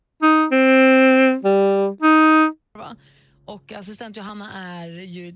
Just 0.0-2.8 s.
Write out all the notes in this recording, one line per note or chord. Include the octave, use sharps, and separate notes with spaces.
D#4
C4
G3
D#4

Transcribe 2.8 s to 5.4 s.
va? Och assistent Johanna är ju...